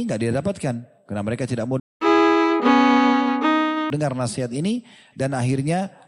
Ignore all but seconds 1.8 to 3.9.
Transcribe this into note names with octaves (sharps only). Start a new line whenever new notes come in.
E4 G#4
B3 C#4
D#4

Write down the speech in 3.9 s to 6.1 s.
dengar nasihat ini dan akhirnya